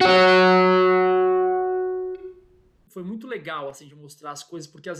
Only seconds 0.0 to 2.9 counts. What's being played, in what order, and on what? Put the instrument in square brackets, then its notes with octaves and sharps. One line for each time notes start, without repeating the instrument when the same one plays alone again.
[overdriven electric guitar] F#4 C#5